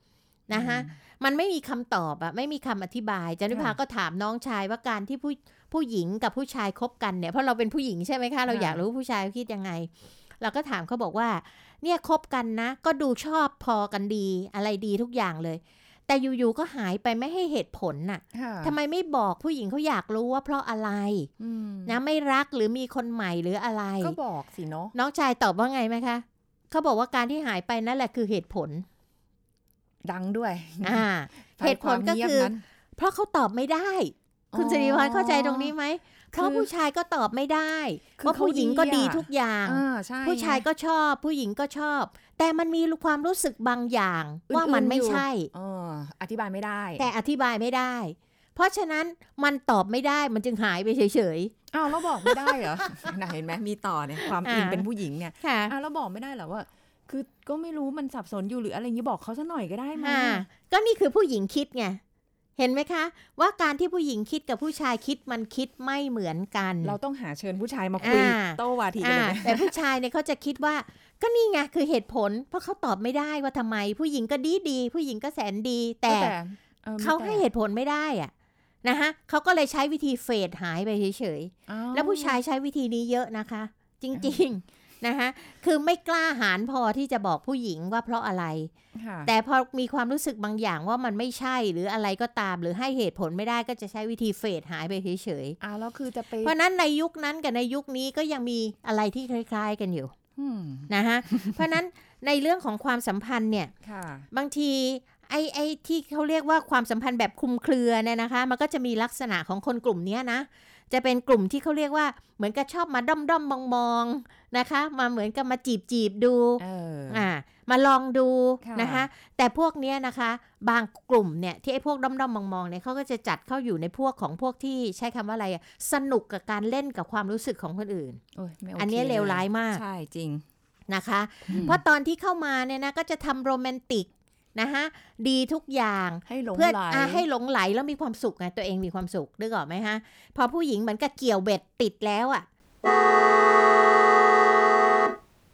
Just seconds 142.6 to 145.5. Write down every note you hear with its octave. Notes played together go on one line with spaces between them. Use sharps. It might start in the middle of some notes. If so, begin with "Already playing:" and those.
A3 B3 F#4 G#4 E5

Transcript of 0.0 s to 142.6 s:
นะคะมันไม่มีคำตอบอะไม่มีคำอธิบายจันทิพาค่ะก็ถามน้องชายว่าการที่ผู้ผู้หญิงกับผู้ชายคบกันเนี่ยเพราะเราเป็นผู้หญิงใช่ไหมคะเราค่ะอยากรู้ผู้ชายคิดยังไงเราก็ถามเขาบอกว่าเนี่ยคบกันนะ ก็ดูชอบพอกันดีอะไรดีทุกอย่างเลยแต่อยู่ๆก็หายไปไม่ให้เหตุผลน่ะค่ะทำไมไม่บอกผู้หญิงเขาอยากรู้ว่าเพราะอะไรอืมนะไม่รักหรือมีคนใหม่หรืออะไร ก็บอกสิเนาะน้องชายตอบว่าไงไหมคะเขาบอกว่าการที่หายไปนั่นแหละคือเหตุผลดังด้วยอ่าเหตุผลก็คือความเงียบนั้นเพราะเขาตอบไม่ได้คุณอ๋อสิริวัลเข้าใจตรงนี้ไหมเพราะผู้ชายก็ตอบไม่ได้คือว่าผู้หญิงก็เขาดีดีอะทุกอย่างอ่าใช่ผู้ชายก็ชอบ ผู้หญิงก็ชอบแต่มันมีความรู้สึกบางอย่างว่ามันไม่ใช่เอออธิบายไม่ได้ แต่อธิบายไม่ได้เพราะฉะนั้นมันตอบไม่ได้มันจึงหายไปเฉยอ้าวเราบอกไม่ได้เหรอน่ะเห็นไหมมีต่อเนี่ยความอินอ่าเป็นผู้หญิงเนี่ยๆค่ะอ้าวเราบอกไม่ได้เหรอว่าคือก็ไม่รู้มันสับสนอยู่หรืออะไรอย่างนี้บอกเขาซะหน่อยก็ได้ไหมอ่าก็นี่คือผู้หญิงคิดไงเห็นไหมคะว่าการที่ผู้หญิงคิดกับผู้ชายคิดมันคิดไม่เหมือนกัน เราต้องหาเชิญผู้ชายมาคุยอ่าโต้วาทีกันอ่าเลยไหมแต่ผู้ชายเนี่ยเขาจะคิดว่าก็นี่ไงคือเหตุผล เพราะเขาตอบไม่ได้ว่าทำไม ผู้หญิงก็ดีดี ผู้หญิงก็แสนดี แต่ออเขาให้เหตุผลไม่ได้อะนะคะเขาก็เลยใช้วิธีเฟดหายไปเฉยอ้าๆแล้วผู้ชายใช้วิธีนี้เยอะนะคะจริง ๆ นะคะคือไม่กล้าหาญพอที่จะบอกผู้หญิงว่าเพราะอะไรค่ะแต่พอมีความรู้สึกบางอย่างว่ามันไม่ใช่หรืออะไรก็ตาม หรือให้เหตุผลไม่ได้ก็จะใช้วิธีเฟดหายไปเฉยอ้าวแล้วคือจะไปๆเพราะนั้นในยุคนั้นกับในยุคนี้ก็ยังมีอะไรที่คล้าย ๆ กันอยู่อืมนะคะเพราะนั้นในเรื่องของความสัมพันธ์เนี่ยค่ะบางทีไอ้ไอ้ที่เขาเรียกว่าความสัมพันธ์แบบคลุมเครือเนี่ยนะคะ มันก็จะมีลักษณะของคนกลุ่มเนี้ยนะจะเป็นกลุ่มที่เขาเรียกว่าเหมือนกับชอบมาด้อมด้อมมองมองๆนะคะ มาเหมือนกับมาจีบจีบๆดูเอออ่ามาลองดูค่ะนะคะแต่พวกเนี้ยนะคะบางกลุ่มเนี่ยที่ไอ้พวกด้อมด้อมมองมองๆเนี่ยเขาก็จะจัดเข้าอยู่ในพวกของพวกที่ใช้คำว่าอะไรอะสนุกกับการเล่นกับความรู้สึกของคนอื่นโอ้ยไม่โอเคอันเนี้ยเลวร้ายมากใช่จริงนะคะเพราะตอนที่เข้ามาเนี่ยนะก็จะทำโรแมนติกนะคะดีทุกอย่างให้หลงเพื่อไหลอะให้หลงไหลแล้วมีความสุขไงตัวเองมีความสุขนึกออกไหมฮะพอผู้หญิงเหมือนกับเกี่ยวเบ็ดติดแล้วอะ